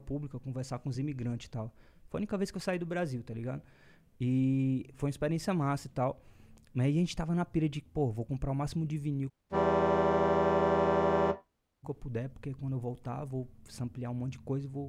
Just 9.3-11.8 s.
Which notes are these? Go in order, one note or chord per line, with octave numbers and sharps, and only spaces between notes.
E2 G3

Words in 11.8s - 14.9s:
que eu puder, porque quando eu voltar, vou samplear um monte de coisa e vou